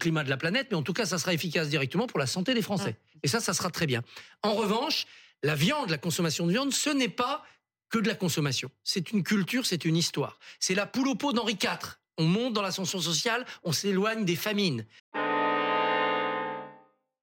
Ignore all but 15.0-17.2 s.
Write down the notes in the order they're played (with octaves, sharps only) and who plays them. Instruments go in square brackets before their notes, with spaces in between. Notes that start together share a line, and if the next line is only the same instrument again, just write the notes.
[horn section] D3 G#3 B3 C4 D4 D#4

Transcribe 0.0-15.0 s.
climat de la planète, mais en tout cas, ça sera efficace directement pour la santé des Français. Et ça, ça sera très bien. En revanche, la viande, la consommation de viande, ce n'est pas que de la consommation. C'est une culture, c'est une histoire. C'est la poule au pot d'Henri IV. On monte dans l'ascension sociale, on s'éloigne des famines.